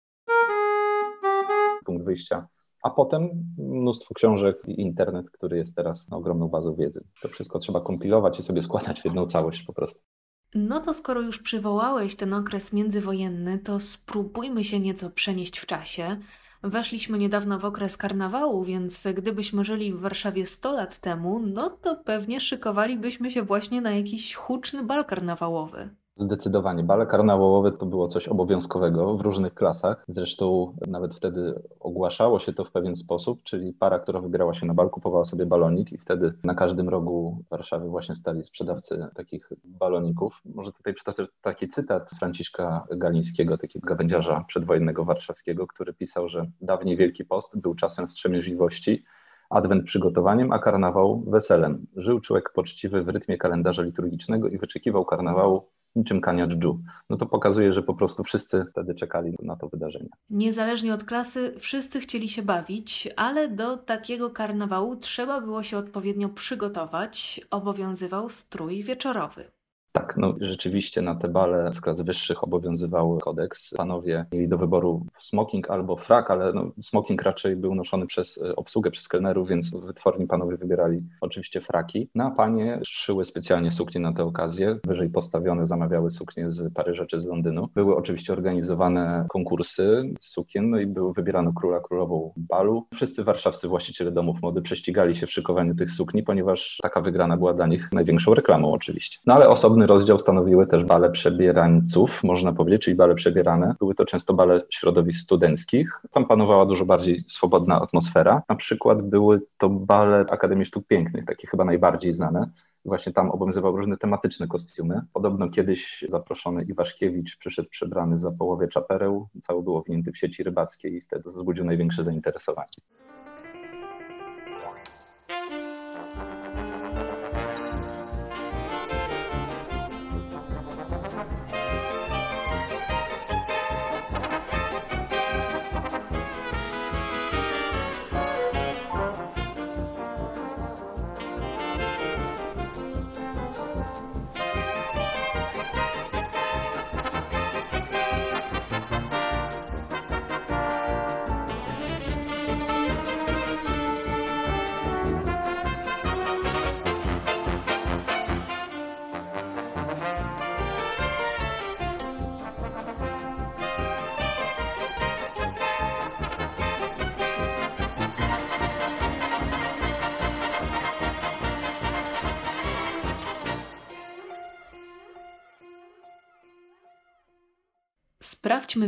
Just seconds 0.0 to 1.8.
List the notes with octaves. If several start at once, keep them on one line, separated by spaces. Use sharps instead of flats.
A#4
G#4
G4
G#4